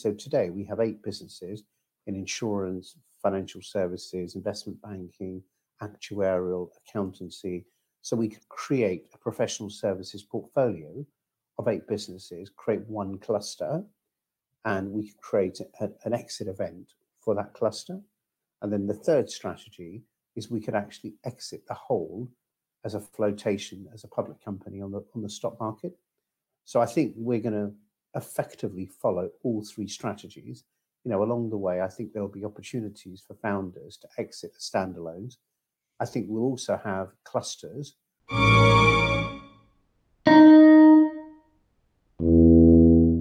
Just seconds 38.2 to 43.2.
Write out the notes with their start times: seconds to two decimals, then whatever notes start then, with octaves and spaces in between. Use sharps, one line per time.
38.32 A1 G#2 C#4 A#4 C#6 D6
40.27 D#4
42.20 E2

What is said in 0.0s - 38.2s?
So today we have eight businesses in insurance, financial services, investment banking, actuarial, accountancy. So we could create a professional services portfolio of eight businesses, create one cluster, and we could create a, an exit event for that cluster. And then the third strategy is we could actually exit the whole as a flotation as a public company on the on the stock market. So I think we're going to effectively follow all three strategies. You know, along the way, I think there'll be opportunities for founders to exit the standalones. I think we'll also have clusters